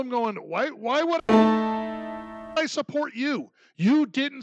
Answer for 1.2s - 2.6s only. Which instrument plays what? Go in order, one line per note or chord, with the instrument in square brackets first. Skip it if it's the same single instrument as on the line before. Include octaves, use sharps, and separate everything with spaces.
[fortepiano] A3 [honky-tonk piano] D#4 E4 A5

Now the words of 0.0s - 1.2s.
them going, why why would